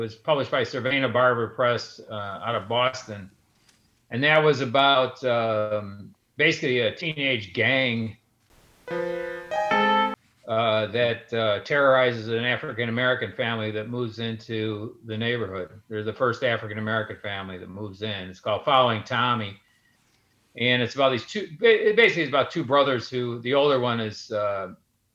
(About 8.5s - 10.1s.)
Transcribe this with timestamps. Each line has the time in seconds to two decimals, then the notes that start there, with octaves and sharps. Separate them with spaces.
8.88 F3 B4
9.51 D#5 G5 G#5
9.71 G#3 C4 G#4 A4